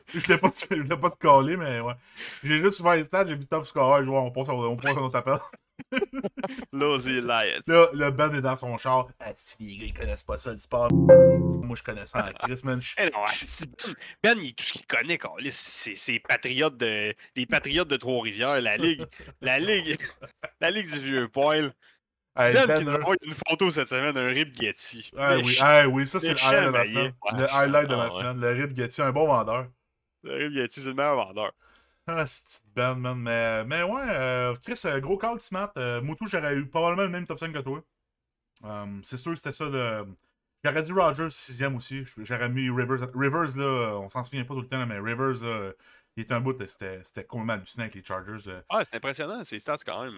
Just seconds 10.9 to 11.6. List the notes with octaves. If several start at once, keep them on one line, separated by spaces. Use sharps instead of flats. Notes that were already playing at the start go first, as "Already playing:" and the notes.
Already playing: F2 C#3 E3
C5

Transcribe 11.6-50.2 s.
Moi, je connais ça en Chris, man. Eh non, Ben, il- tout ce qu'il connaît, c'est les patriotes de les patriotes de Trois-Rivières, la ligue, la ligue, la ligue du vieux poil. Hey, Ben, Ben, qui nous a envoyé une photo cette semaine d'un rib Getty. Ah oui, ah oui, ça c'est le highlight de la semaine. Ouais. Le highlight de Ah la ouais. semaine. Le Rip Getty, un bon vendeur. Le rib Getty, c'est le meilleur vendeur. Ah, c'est Ben, man. Mais, mais ouais, euh, Chris, euh, gros call, Smart. Euh, Moutou, j'aurais eu probablement le même top 5 que toi. Euh, c'est sûr, c'était ça le. J'aurais dit Rogers 6 aussi. J'aurais mis Rivers. Rivers, là, on s'en souvient pas tout le temps, mais Rivers, là, il était un bout, c'était c'était complètement hallucinant avec les Chargers. euh. Ah, c'est impressionnant, ces stats quand même.